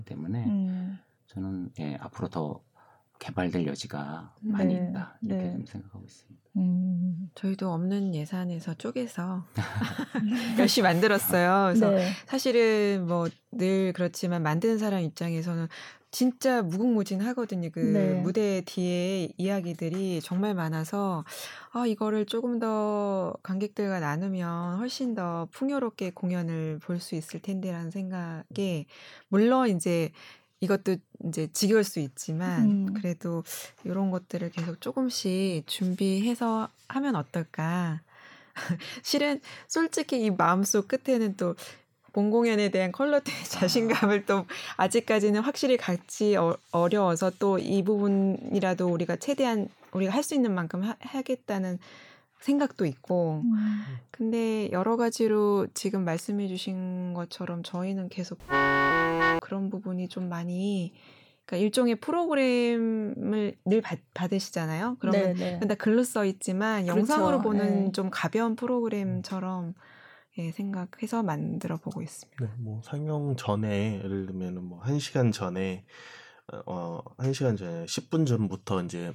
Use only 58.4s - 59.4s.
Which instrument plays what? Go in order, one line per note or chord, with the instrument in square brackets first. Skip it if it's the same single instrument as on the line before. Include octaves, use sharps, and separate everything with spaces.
[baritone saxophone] C#3 [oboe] F#4
[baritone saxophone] E3
[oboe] F#4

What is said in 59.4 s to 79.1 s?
그런 부분이 좀 많이 그러니까 일종의 프로그램을 늘 받, 받으시잖아요. 그러면 네, 네. 글로 써 있지만 그렇죠. 영상으로 보는 네. 좀 가벼운 프로그램처럼 예, 생각해서 만들어 보고 있습니다. 네, 뭐 상영 전에 예를 들면 뭐 1시간 전에 어, 1시간 전에 10분 전부터 이제